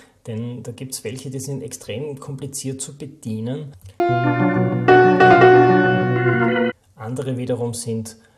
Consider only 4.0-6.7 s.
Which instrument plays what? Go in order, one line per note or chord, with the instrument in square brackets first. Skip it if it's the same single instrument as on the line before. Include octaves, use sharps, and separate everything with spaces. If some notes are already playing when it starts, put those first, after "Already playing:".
Already playing: [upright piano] F4
[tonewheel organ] B2
D4
F#3
B2
B2
[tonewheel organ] D4 [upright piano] F#4
[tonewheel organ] F#3
[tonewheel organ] B2 [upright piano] F#4
[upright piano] F4
[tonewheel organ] B2 [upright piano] F#4
[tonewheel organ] D4
F#3
B2
B2
F4
A#3
B4